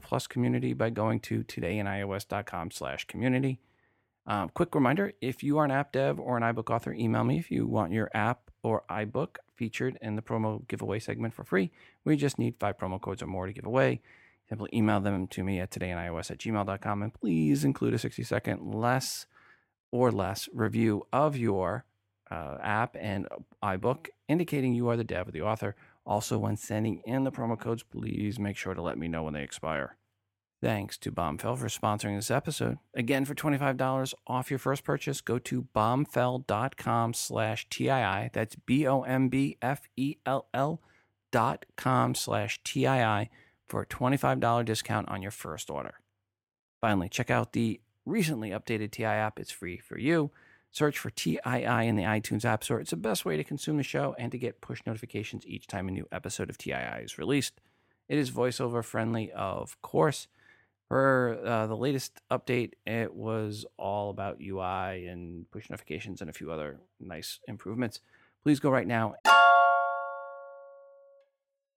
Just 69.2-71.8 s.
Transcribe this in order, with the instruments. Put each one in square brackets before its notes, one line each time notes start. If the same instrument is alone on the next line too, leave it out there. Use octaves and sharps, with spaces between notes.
[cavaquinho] C#5 F5 A5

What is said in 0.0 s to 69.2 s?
Plus community by going to todayinios.com slash community. Um, quick reminder, if you are an app dev or an iBook author, email me if you want your app or iBook featured in the promo giveaway segment for free. We just need five promo codes or more to give away. Simply email them to me at todayinios at gmail.com and please include a 60 second less or less review of your uh, app and iBook indicating you are the dev or the author. Also, when sending in the promo codes, please make sure to let me know when they expire. Thanks to Bombfell for sponsoring this episode. Again, for $25 off your first purchase, go to bombfell.com slash TII. That's B-O-M-B-F-E-L-L dot com slash TII for a $25 discount on your first order. Finally, check out the recently updated TI app. It's free for you. Search for TII in the iTunes App Store. It's the best way to consume the show and to get push notifications each time a new episode of TII is released. It is voiceover friendly, of course. For uh, the latest update, it was all about UI and push notifications and a few other nice improvements. Please go right now